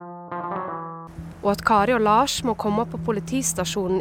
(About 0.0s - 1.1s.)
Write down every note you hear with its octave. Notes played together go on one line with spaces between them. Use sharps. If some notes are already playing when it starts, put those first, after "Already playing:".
Already playing: F3
F3
F3
G3
F#3
E3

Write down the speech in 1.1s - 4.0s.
og at Kari og Lars må komme på politistasjonen